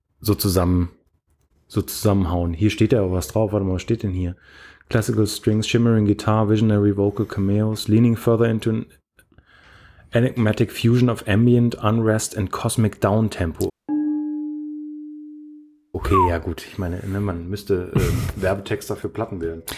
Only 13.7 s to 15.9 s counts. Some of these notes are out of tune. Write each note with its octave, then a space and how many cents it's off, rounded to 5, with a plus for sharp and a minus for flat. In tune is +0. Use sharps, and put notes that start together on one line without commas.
D4 +40